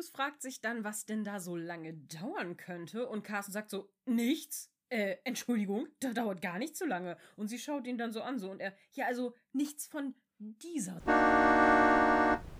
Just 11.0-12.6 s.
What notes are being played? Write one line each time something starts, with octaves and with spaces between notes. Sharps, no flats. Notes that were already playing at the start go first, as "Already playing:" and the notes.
A#3 D4 D#4 F#4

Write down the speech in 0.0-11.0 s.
Hughes fragt sich dann, was denn da so lange dauern könnte und Carson sagt so, nichts. Äh, Entschuldigung, da dauert gar nicht so lange. Und sie schaut ihn dann so an, so und er, ja, also nichts von dieser